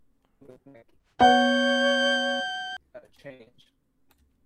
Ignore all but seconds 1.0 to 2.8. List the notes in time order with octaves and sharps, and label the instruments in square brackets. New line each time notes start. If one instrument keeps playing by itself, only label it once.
[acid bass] B3 [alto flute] C#5 [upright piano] F#5 [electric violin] G6